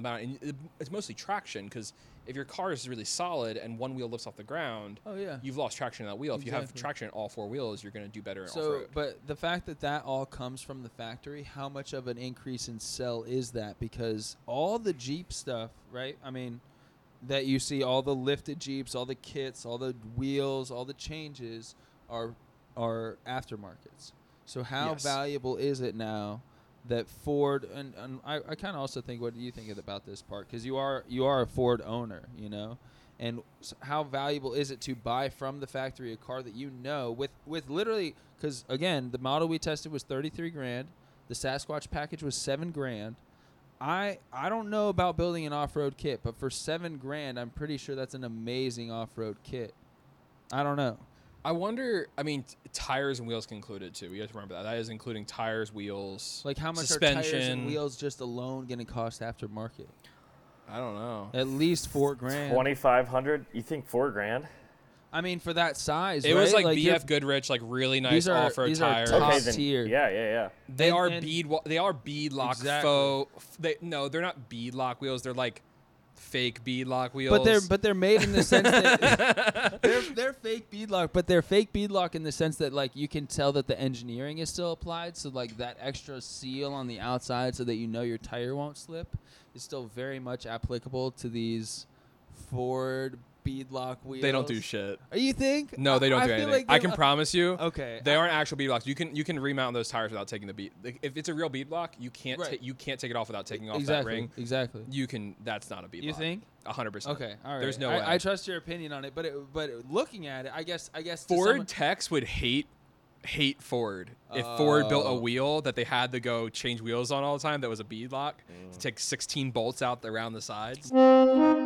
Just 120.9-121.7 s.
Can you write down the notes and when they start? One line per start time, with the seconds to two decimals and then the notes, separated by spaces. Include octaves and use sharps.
120.93 C4
121.32 C4
121.37 D#4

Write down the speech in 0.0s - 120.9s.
mountain. And it, it's mostly traction because if your car is really solid and one wheel lifts off the ground, Oh yeah. you've lost traction in that wheel. If you have traction in all four wheels, you're going to do better So, off-road. but the fact that that all comes from the factory, how much of an increase in sell is that? Because all the Jeep stuff, right? I mean, that you see, all the lifted Jeeps, all the kits, all the wheels, all the changes are are aftermarkets. So how Yes. valuable is it now that Ford and, and I, I kind of also think what do you think about this part because you are you are a Ford owner, you know, and how valuable is it to buy from the factory a car that you know with with literally because again the model we tested was 33 grand the sasquatch package was 7 grand i i don't know about building an off-road kit but for 7 grand i'm pretty sure that's an amazing off-road kit i don't know I wonder. I mean, t- tires and wheels can include it too. You have to remember that. That is including tires, wheels, like how much suspension. are tires and wheels just alone going to cost aftermarket I don't know. at least 4 grand Twenty five hundred. You think four grand? I mean for that size It was right? like, BF Goodrich, like really nice These are- off-road these are tires. top Okay, then. tier. Yeah, yeah, yeah. They And- are and- bead. wa- They are bead lock Exactly. faux. They no, they're not bead lock wheels. They're like fake bead lock wheels. But they're but they're made in the sense that they're they're fake beadlock, but they're fake beadlock in the sense that like you can tell that the engineering is still applied. So like that extra seal on the outside, so that you know your tire won't slip, is still very much applicable to these Ford beadlock wheels. they don't do shit. Oh, You think? No, they don't I do feel anything. like I they're- can promise you. Okay, They I- aren't actual bead locks. You can you can remount those tires without taking the bead. Like, if it's a real bead lock, you can't Right. ta- you can't take it off without taking off exactly that ring. exactly. You can. That's not a bead You block. think? hundred percent. Okay, all right. There's no I, way. I trust your opinion on it, but it, but looking at it, I guess I guess Ford someone- techs would hate hate Ford if Ford built a Oh. wheel that they had to go change wheels on all the time that was a bead lock Mm. to take 16 bolts out around the sides.